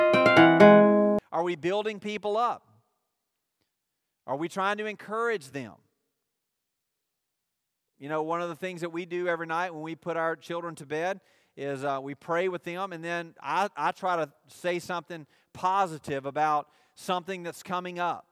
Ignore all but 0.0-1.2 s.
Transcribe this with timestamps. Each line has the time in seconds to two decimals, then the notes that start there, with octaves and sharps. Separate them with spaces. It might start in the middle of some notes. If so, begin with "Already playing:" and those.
Already playing: F4 D#5
0.13 C4 G5
0.26 F5
0.36 E3 F#5
0.60 G#3 F#5